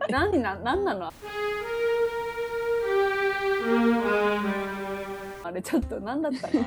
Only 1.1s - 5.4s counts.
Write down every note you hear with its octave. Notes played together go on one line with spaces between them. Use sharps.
G#4
A#4
A#4
G4
A#3
G#3
G3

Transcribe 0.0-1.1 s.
何な何なの？